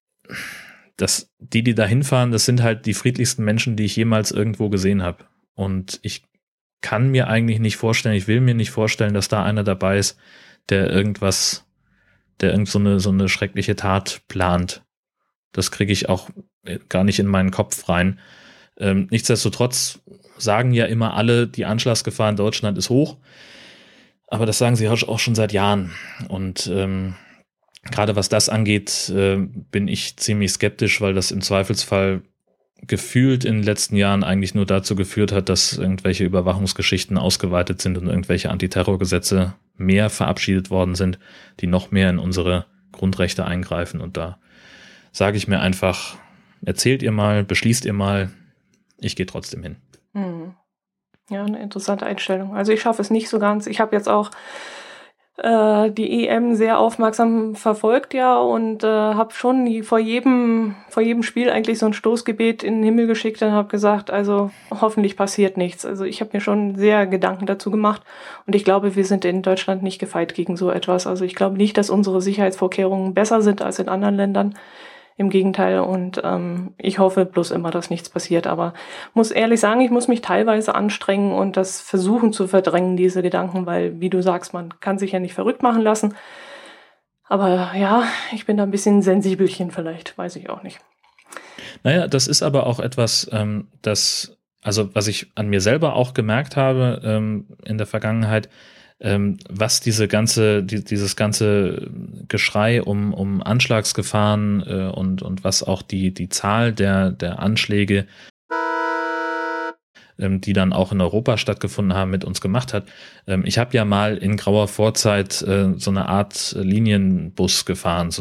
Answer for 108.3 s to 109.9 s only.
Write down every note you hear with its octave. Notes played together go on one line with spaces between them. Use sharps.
E4 A#4 B4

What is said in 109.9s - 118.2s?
ähm, die dann auch in Europa stattgefunden haben, mit uns gemacht hat. Ähm, ich habe ja mal in grauer Vorzeit äh, so eine Art Linienbus gefahren, so